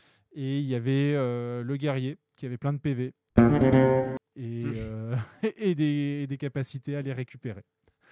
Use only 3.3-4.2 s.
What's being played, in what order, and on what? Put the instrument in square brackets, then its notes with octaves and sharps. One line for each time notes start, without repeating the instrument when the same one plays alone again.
[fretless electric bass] A#2
D3
C3
C3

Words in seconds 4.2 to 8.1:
et, euh, et, des, et des capacités à les récupérer.